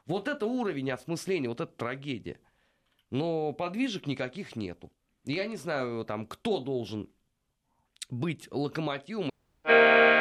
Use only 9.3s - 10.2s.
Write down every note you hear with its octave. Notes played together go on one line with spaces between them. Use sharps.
C3 D#3 A#3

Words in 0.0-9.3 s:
Вот это уровень осмысления, вот это трагедия. Но подвижек никаких нету. Я не знаю, там, кто должен быть локомотивом